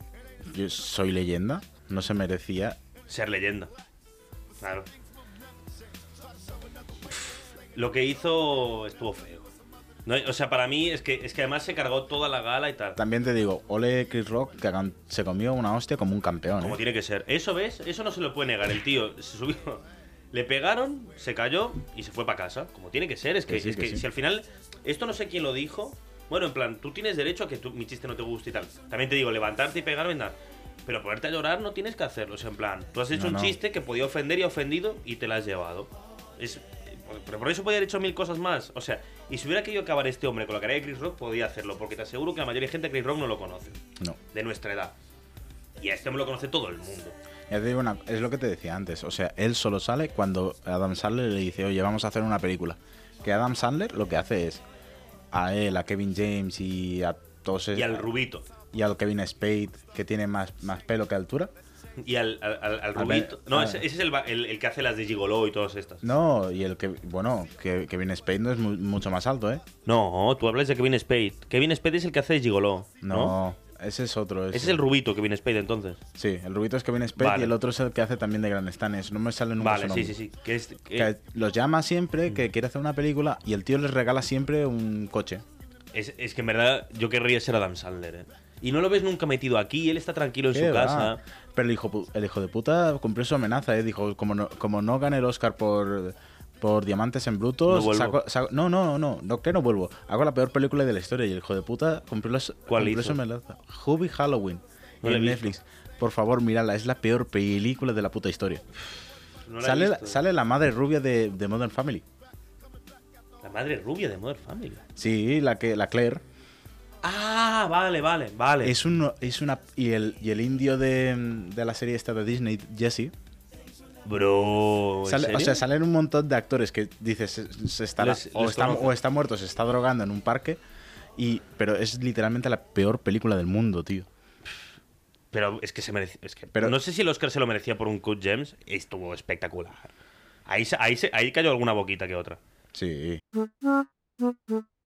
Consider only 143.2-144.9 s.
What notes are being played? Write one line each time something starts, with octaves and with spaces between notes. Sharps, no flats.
A3
C#4
B3
A3